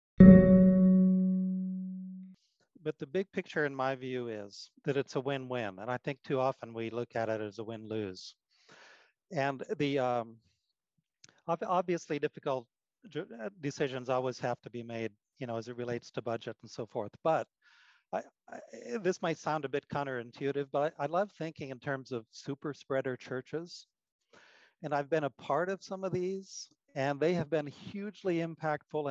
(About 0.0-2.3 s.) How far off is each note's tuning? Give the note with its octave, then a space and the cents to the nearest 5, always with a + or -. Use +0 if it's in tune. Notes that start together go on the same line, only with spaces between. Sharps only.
F#3 +15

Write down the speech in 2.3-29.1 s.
but the big picture, in my view, is that it's a win-win, and I think too often we look at it as a win-lose. And the um, obviously difficult decisions always have to be made you know, as it relates to budget and so forth. But I, I, this might sound a bit counterintuitive, but I, I love thinking in terms of super spreader churches. And I've been a part of some of these, and they have been hugely impactful